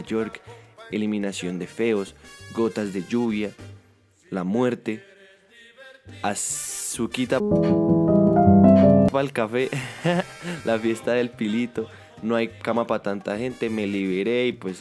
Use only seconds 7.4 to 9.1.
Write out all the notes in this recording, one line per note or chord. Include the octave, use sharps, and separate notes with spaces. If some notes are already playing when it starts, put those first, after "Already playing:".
Already playing: G#3
E3 D5
E3
E3
G3 D#5
G3
F5
G2
C4 E5
C#3 D5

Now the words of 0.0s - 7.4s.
York, eliminación de feos, gotas de lluvia, la muerte, azuquita